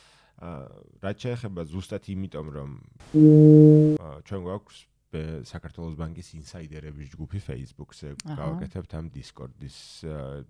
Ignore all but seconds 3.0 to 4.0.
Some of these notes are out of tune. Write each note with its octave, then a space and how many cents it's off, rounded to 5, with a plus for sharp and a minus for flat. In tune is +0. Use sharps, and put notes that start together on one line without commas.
D#3 -35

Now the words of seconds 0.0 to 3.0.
აა რაც შეეხება ზუსტად იმიტომ რომ